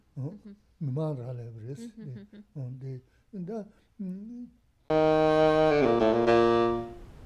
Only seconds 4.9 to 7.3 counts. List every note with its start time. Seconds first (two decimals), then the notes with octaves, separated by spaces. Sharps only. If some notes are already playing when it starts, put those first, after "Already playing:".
Already playing: D#3
5.71 D3
5.82 C3
5.86 A#2
6.00 A2
6.13 A#2
6.26 A#2